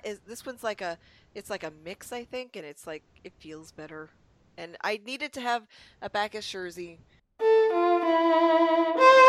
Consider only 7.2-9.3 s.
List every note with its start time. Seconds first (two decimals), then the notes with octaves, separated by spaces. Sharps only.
7.41 A4
7.73 F4
8.05 E4
8.98 C5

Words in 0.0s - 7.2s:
Is this one's like a. It's like a mix, I think, and it's like it feels better. And I needed to have a Backes jersey